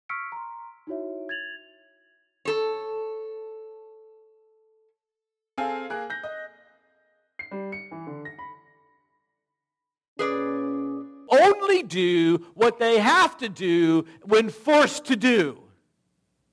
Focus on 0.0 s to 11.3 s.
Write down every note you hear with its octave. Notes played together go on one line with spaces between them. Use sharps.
C#6 E6 F6 B6 C#7 D7
A#5 C6
D#4 E4 F#4 C#5 E5
G#6 A6 F7 F#7
A4 C#5
C4 G#4 A4 F5 G#5
A#3 G#4 A#4 F#6
G6 A#6
D#5
C7
G3
C#7
E3
D3
A#6
B5
A#2 C#4 G#4 B4 D5